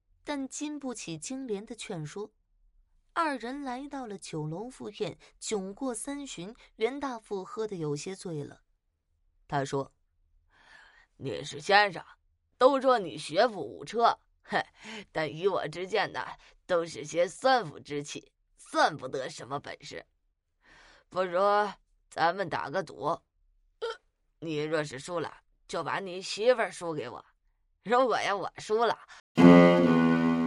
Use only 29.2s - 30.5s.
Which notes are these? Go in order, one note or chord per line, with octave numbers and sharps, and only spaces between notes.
F2
E2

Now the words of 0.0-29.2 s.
但经不起金莲的劝说。二人来到了酒楼赴宴，酒过三巡，袁大富喝得有些醉了。他说：“你是先生，都说你学富五车，嘿，但以我之见呢，都是些算府之气，算不得什么本事。不如咱们打个赌，你若是输了，就把你媳妇输给我；如果要我输了，